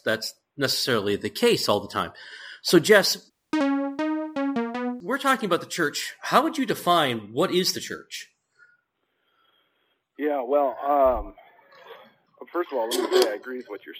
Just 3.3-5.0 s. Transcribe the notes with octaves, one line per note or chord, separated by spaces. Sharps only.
D#4
C#4
D#4
C#4
A#3
B3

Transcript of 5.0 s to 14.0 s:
we're talking about the church. How would you define what is the church? Yeah, well, um, first of all, let me say I agree with what you're